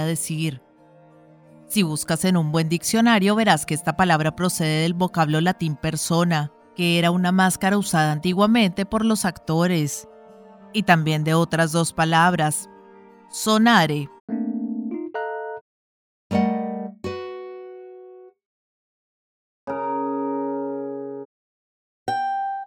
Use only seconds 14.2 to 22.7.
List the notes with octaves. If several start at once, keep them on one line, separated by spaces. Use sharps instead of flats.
A3 A#3 C4 D4
D#4 F4
A4 D#5 F5 A#5 F#6
G3 A3 A#4 D#5 F#5
F#4 B4
C#3 A#4
G5